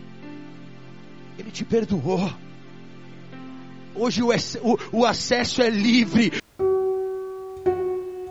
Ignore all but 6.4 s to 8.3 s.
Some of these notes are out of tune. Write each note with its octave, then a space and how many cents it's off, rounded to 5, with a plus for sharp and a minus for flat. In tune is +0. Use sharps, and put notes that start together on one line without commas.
F#4 +40
F#4 -15